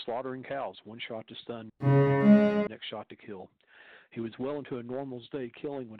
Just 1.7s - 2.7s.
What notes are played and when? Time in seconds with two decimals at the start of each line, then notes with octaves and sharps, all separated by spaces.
1.82 C#3
2.22 G#3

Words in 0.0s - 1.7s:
slaughtering cows, one shot to stun,